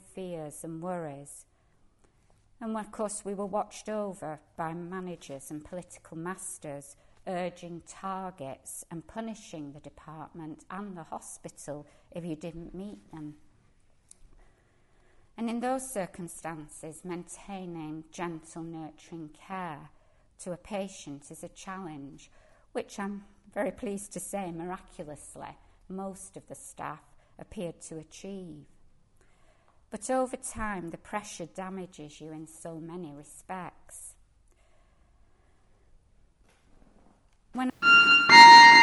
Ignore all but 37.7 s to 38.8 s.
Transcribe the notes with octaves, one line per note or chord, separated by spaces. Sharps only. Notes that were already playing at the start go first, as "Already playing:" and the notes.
F6
A#5 C7